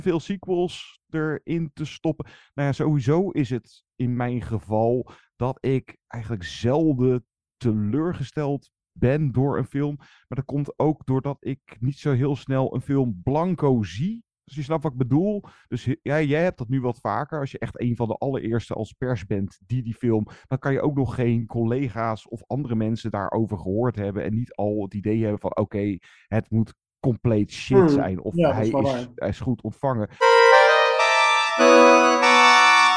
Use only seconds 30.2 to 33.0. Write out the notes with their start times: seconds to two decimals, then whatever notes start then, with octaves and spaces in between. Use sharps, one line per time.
30.21 A#4 C5 B5
30.52 A#4 C5 D5 G5
30.68 D#5
30.99 E5 A5 A#5 D6
31.59 B3 E4 C#5 D#6 F#6
32.22 F#5 A5 A#5 C#6 D6 E6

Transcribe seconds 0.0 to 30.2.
veel sequels erin te stoppen. Nou ja, sowieso is het in mijn geval dat ik eigenlijk zelden teleurgesteld ben door een film. Maar dat komt ook doordat ik niet zo heel snel een film blanco zie. Dus je snapt wat ik bedoel. Dus ja, jij hebt dat nu wat vaker. Als je echt een van de allereerste als pers bent die die film. Dan kan je ook nog geen collega's of andere mensen daarover gehoord hebben. En niet al het idee hebben van: oké, het moet compleet shit Hmm, zijn. Of ja, hij, is hij is goed ontvangen.